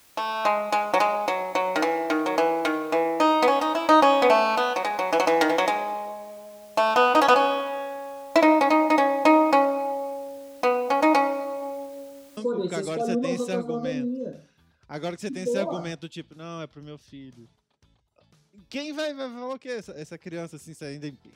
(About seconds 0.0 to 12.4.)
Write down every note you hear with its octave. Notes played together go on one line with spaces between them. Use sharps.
A3
G#3
G#3
F#3
G#3
F#3
F#3
D#3
E3
D#3
F#3
E3
D#3
E3
D#4
B3
C#4
D#4
E4
D#4
C#4
B3
A3
B3
F#3
G#3
F#3
E3
F#3
E3
D#3
E3
F#3
G#3
A3
B3
D#4
C#4
B3
C#4
E4
D#4
C#4
D#4
D#4
C#4
D#4
C#4
B3
C#4
D#4
C#4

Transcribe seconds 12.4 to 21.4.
escolher, que agora você tem esse argumento. Agora que você tem Boa. esse argumento, tipo, não, é pro meu filho. Quem vai, vai falar o quê? Essa, essa criança, assim, você ainda